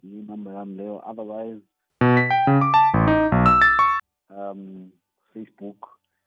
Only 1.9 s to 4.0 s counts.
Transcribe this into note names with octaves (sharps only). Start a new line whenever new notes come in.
B2
B6
G5
C#3
D6
A5
A1
D#4
B1
E6
A6
C#6